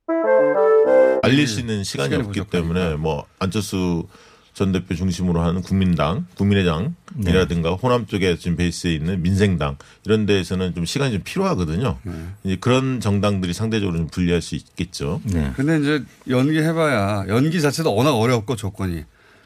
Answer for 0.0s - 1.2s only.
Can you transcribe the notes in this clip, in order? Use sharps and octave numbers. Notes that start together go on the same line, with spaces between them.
E4
A3 C5
D3
G3 A4
G3
C2 C5
C3